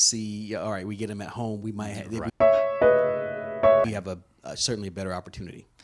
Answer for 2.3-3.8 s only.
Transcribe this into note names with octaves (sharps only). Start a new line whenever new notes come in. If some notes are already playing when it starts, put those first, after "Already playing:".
C#5 E5
B4 D#5
C#5 E5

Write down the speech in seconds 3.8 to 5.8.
we have a, a certainly a better opportunity.